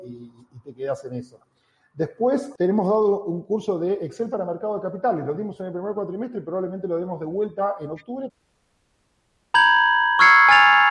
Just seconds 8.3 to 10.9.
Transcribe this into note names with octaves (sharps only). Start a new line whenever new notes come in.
A#5 B5 G6 G#6 F#7
C#6 E6 F6 G#6 C7 C#7
G#5 F6 A6 F7